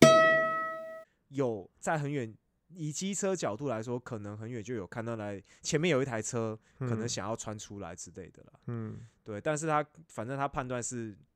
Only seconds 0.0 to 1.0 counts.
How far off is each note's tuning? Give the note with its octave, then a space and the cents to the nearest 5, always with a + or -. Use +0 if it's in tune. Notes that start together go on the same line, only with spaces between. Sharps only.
E5 -35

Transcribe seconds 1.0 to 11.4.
有在很远。以机车角度来说，可能很远就有看到来前面有一台车，可能嗯想要穿出来之类的啦。嗯对，但是他反正他判断是，